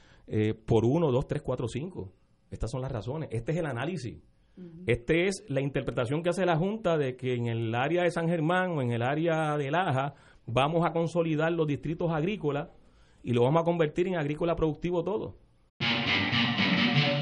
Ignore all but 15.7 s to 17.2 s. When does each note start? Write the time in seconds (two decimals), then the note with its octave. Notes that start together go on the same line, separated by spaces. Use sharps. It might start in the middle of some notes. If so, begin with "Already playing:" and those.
15.81 A#2
16.06 G2
16.32 A#2
16.57 G2
16.76 A#2
16.95 D3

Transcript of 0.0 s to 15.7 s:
eh, por uno, dos, tres, cuatro, cinco. Estas son las razones. Este es el análisis. Esta es la interpretación que hace la Junta de que en el área de San Germán o en el área de Laja vamos a consolidar los distritos agrícolas y lo vamos a convertir en agrícola productivo todo.